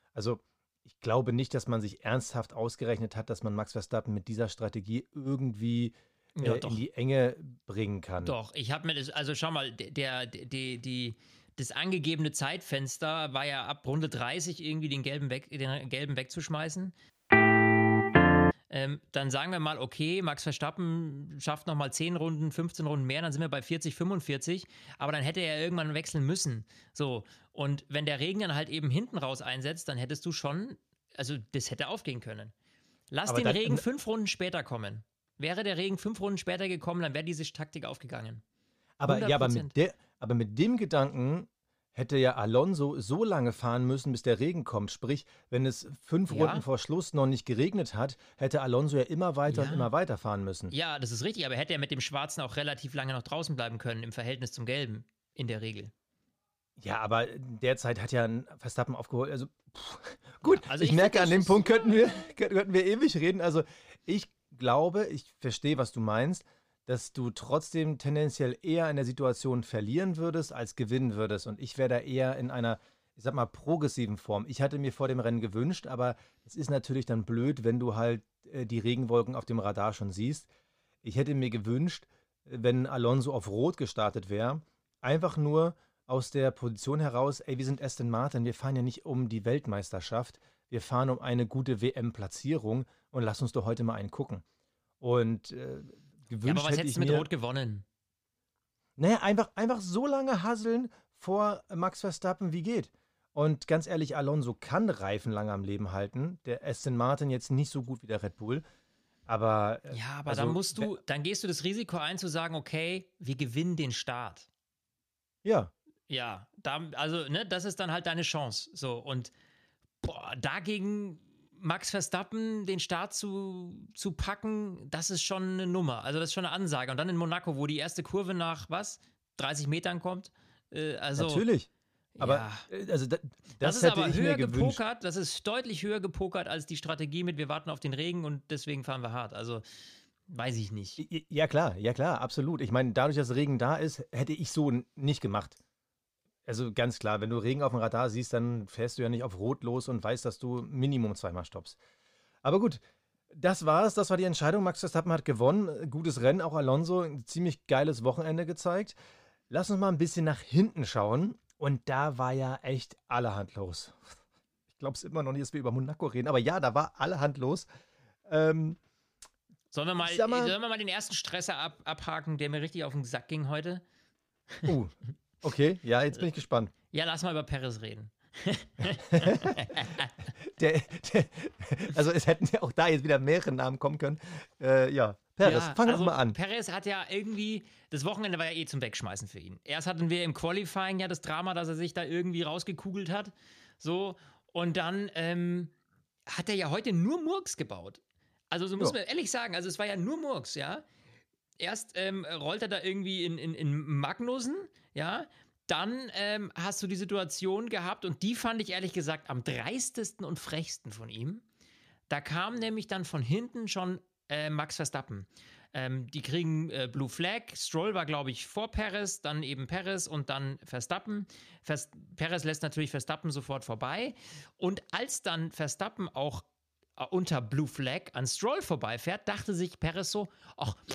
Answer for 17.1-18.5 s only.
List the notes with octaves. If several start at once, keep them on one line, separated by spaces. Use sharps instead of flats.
A2 G4
F2 D3 F4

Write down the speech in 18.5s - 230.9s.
Ähm, dann sagen wir mal, okay, Max Verstappen schafft nochmal 10 Runden, 15 Runden mehr, dann sind wir bei 40, 45. Aber dann hätte er irgendwann wechseln müssen. So. Und wenn der Regen dann halt eben hinten raus einsetzt, dann hättest du schon, also das hätte aufgehen können. Lass aber den Regen fünf Runden später kommen. Wäre der Regen fünf Runden später gekommen, dann wäre diese Taktik aufgegangen. Aber, ja, aber, mit der, aber mit dem Gedanken hätte ja Alonso so lange fahren müssen, bis der Regen kommt. Sprich, wenn es fünf ja. Runden vor Schluss noch nicht geregnet hat, hätte Alonso ja immer weiter ja. und immer weiter fahren müssen. Ja, das ist richtig, aber hätte er mit dem Schwarzen auch relativ lange noch draußen bleiben können im Verhältnis zum Gelben, in der Regel. Ja, aber derzeit hat ja ein Verstappen aufgeholt. Also pff, gut, ja, also ich, ich merke, an dem Punkt könnten wir, könnten wir ewig reden. Also ich glaube, ich verstehe, was du meinst dass du trotzdem tendenziell eher in der Situation verlieren würdest, als gewinnen würdest. Und ich wäre da eher in einer, ich sag mal, progressiven Form. Ich hatte mir vor dem Rennen gewünscht, aber es ist natürlich dann blöd, wenn du halt äh, die Regenwolken auf dem Radar schon siehst. Ich hätte mir gewünscht, wenn Alonso auf Rot gestartet wäre, einfach nur aus der Position heraus, ey, wir sind Aston Martin, wir fahren ja nicht um die Weltmeisterschaft, wir fahren um eine gute WM-Platzierung und lass uns doch heute mal einen gucken. Und äh, gewünscht ja, aber was hättest du mit Rot gewonnen? Naja, einfach, einfach so lange hasseln vor Max Verstappen wie geht. Und ganz ehrlich, Alonso kann Reifen lange am Leben halten. Der Aston Martin jetzt nicht so gut wie der Red Bull. Aber. Äh, ja, aber also, dann musst du, dann gehst du das Risiko ein zu sagen, okay, wir gewinnen den Start. Ja. Ja, da, also, ne, das ist dann halt deine Chance. So, und boah, dagegen Max Verstappen den Start zu, zu packen, das ist schon eine Nummer. Also das ist schon eine Ansage. Und dann in Monaco, wo die erste Kurve nach was? 30 Metern kommt. Äh, also, Natürlich. Aber ja. Äh, also das, das, das ist aber höher gepokert, das ist deutlich höher gepokert als die Strategie mit wir warten auf den Regen und deswegen fahren wir hart. Also weiß ich nicht. Ja klar, ja klar, absolut. Ich meine, dadurch, dass Regen da ist, hätte ich so nicht gemacht. Also ganz klar, wenn du Regen auf dem Radar siehst, dann fährst du ja nicht auf Rot los und weißt, dass du Minimum zweimal stoppst. Aber gut, das war's. Das war die Entscheidung. Max Verstappen hat gewonnen. Gutes Rennen. Auch Alonso ein ziemlich geiles Wochenende gezeigt. Lass uns mal ein bisschen nach hinten schauen. Und da war ja echt allerhand los. Ich glaube es immer noch nicht, dass wir über Monaco reden. Aber ja, da war allerhand los. Ähm, sollen, wir mal, mal, sollen wir mal den ersten Stresser ab, abhaken, der mir richtig auf den Sack ging heute? Uh, Okay, ja, jetzt bin ich gespannt. Ja, lass mal über Paris reden. der, der, also es hätten ja auch da jetzt wieder mehrere Namen kommen können. Äh, ja, Perez, ja, fang also doch mal an. Perez hat ja irgendwie, das Wochenende war ja eh zum Wegschmeißen für ihn. Erst hatten wir im Qualifying ja das Drama, dass er sich da irgendwie rausgekugelt hat. So, und dann ähm, hat er ja heute nur Murks gebaut. Also, so muss jo. man ehrlich sagen, also es war ja nur Murks, ja. Erst ähm, rollt er da irgendwie in, in, in Magnussen, ja. Dann ähm, hast du die Situation gehabt, und die fand ich ehrlich gesagt am dreistesten und frechsten von ihm. Da kam nämlich dann von hinten schon äh, Max Verstappen. Ähm, die kriegen äh, Blue Flag. Stroll war, glaube ich, vor Perez, dann eben Perez und dann Verstappen. Vers Perez lässt natürlich Verstappen sofort vorbei. Und als dann Verstappen auch unter Blue Flag an Stroll vorbeifährt, dachte sich Perez so: Ach,